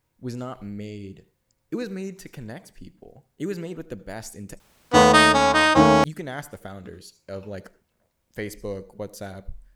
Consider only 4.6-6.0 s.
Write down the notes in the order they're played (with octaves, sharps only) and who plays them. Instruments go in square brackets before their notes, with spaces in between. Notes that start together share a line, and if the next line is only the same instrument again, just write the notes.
[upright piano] D#2 D#3 A3 [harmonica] B3
[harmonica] D#4
C#4
D#4
[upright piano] D#2 D#3 A3 [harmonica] C#4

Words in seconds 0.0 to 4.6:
was not made it was made to connect people. It was made with the best intent.